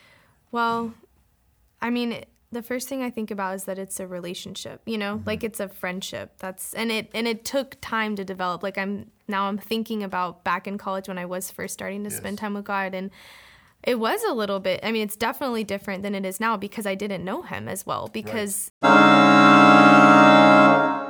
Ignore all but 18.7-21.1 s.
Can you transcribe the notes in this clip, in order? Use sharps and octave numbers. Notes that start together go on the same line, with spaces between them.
D3 G#3 C#4 D#4 F5 E6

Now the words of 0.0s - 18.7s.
Well, I mean, the first thing I think about is that it's a relationship, you know, mm-hmm. like it's a friendship. That's and it and it took time to develop. Like I'm now I'm thinking about back in college when I was first starting to spend time with God and it was a little bit I mean, it's definitely different than it is now because I didn't know him as well because